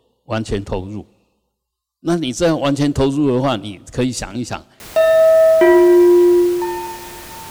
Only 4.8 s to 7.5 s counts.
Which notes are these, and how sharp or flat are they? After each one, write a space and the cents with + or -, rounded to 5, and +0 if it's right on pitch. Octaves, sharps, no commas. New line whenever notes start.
E5 -35
F4 +15
A5 +45